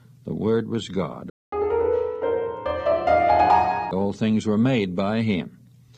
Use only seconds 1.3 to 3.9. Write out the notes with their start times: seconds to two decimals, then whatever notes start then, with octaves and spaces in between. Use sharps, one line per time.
1.52 G#4
1.62 A4
1.70 A#4
1.79 A4 B4
2.22 A#4 C5
2.66 C5 D5
2.86 D5 E5
3.07 D#5 F5
3.28 F#5 G#5
3.39 F#5 G#5
3.50 G#5 A#5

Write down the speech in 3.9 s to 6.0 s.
All things were made by Him.